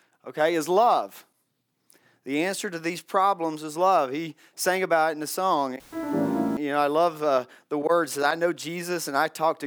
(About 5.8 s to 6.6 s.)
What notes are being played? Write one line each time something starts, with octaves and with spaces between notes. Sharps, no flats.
E4
D4
A2 E3 G3 A#3 C#4
F4
E4